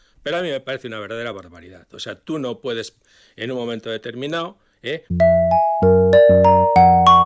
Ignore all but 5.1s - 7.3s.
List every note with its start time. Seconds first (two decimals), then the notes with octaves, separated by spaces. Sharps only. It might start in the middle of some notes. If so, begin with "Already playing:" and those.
Already playing: F2
5.20 E5
5.51 G#5
5.82 F#2 A#4
6.13 D5
6.29 F#2
6.45 A#5
6.76 F2 F#5
7.07 C#6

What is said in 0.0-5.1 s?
Pero a mí me parece una verdadera barbaridad. O sea, tú no puedes, en un momento determinado, ¿eh?